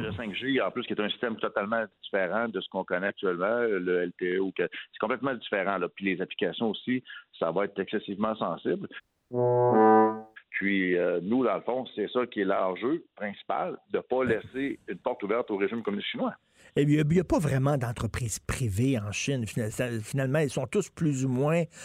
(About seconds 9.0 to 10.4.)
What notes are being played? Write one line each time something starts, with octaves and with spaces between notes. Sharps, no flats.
B2
A2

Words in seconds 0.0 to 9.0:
Le 5G, en plus, qui est un système totalement différent de ce qu'on connaît actuellement, le LTE, ou que c'est complètement différent. Là. Puis les applications aussi, ça va être excessivement sensible.